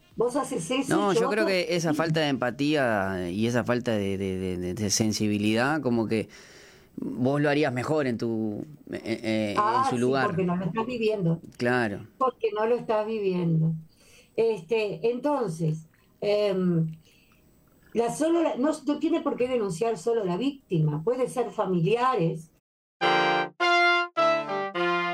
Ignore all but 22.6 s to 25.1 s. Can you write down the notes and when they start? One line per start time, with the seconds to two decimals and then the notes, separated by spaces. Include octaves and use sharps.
23.00 D3 F3 A#3 G4 G5
23.59 F4 F5
24.17 D3 A3 E4 E5
24.47 G3 G4
24.75 F3 F4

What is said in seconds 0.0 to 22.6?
Vos haces eso. No, yo, creo que esa falta de empatía y esa falta de, sensibilidad, como que vos lo harías mejor en tu en ah, su lugar. porque no lo estás viviendo. Claro. Porque no lo estás viviendo. Este, entonces, la solo no, no, tiene por qué denunciar solo la víctima, puede ser familiares.